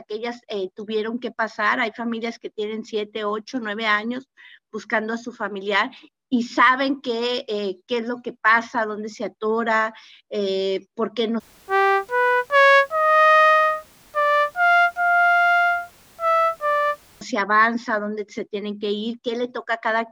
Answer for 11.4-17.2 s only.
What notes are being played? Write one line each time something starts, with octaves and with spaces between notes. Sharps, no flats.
G4
B4
C#5
D#5
D5
F5
F5
E5
D5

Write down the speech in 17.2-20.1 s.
se avanza, dónde se tienen que ir, qué le toca a cada